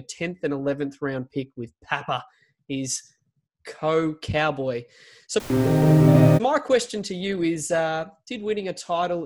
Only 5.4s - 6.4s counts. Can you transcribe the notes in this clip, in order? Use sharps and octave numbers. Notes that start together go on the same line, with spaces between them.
C3
D#3
D#3
C3
D5
C3 D#5